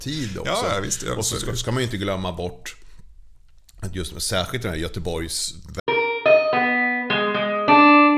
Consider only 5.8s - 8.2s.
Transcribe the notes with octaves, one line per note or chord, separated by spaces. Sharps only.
A#4
D#5
B3
G#3
G#3
D4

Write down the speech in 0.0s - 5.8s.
tid också. Ja, visst, och så ska, ska man ju inte glömma bort just särskilt den här Göteborgs